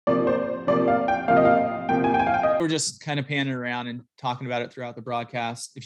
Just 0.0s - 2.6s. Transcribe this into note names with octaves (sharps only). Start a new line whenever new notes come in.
C3 F3 A#3 D5
C5
C3 F3 A#3 D5
F5
G5
C3 F3 A#3 F5
D#5
F5
C3 F3 A#3 G5
G#5
G5
G#5
F5
G5
D#5